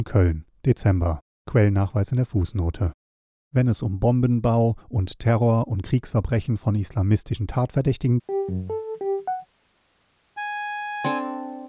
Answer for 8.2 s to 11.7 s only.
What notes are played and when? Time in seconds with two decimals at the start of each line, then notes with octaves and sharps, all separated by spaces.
8.29 G4
8.48 F#2
8.70 A4
9.01 G4
9.27 F#5
10.37 G#5
11.04 C4 D4 A4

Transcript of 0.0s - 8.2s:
Köln, Dezember. Quellnachweis in der Fußnote. Wenn es um Bombenbau und Terror und Kriegsverbrechen von islamistischen Tatverdächtigen